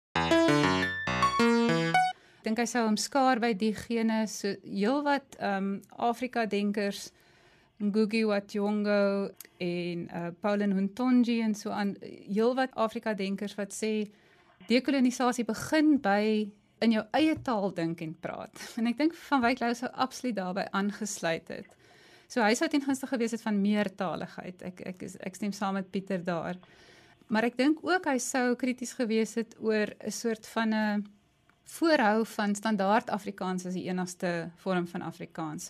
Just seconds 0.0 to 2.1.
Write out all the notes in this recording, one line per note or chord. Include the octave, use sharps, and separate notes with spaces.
E2
E4
D3
F#2
A6
B1
C#6
A#3
E3
F#5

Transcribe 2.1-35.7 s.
Ek dink hy sou hom skaar by diegene so heelwat um Afrika denkers Ngugi wa Thiong'o en uh, Pauline Huntonji en so aan heelwat Afrika denkers wat sê dekolonisasie begin by in jou eie taal dink en praat. En ek dink van Wyk Lou sou absoluut daarbey aangesluit het. So hy sou ten gunste gewees het van meertaligheid. Ek ek is ek stem saam met Pieter daar. Maar ek dink ook hy sou krities gewees het oor 'n soort van 'n voorhou van standaard Afrikaans as die enigste vorm van Afrikaans.